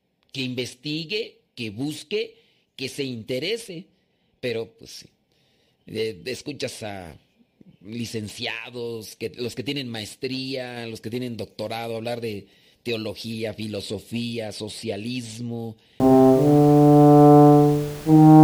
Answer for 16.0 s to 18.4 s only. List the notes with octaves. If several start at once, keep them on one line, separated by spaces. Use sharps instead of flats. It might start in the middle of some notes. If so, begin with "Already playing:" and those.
Already playing: C3
D3
D#3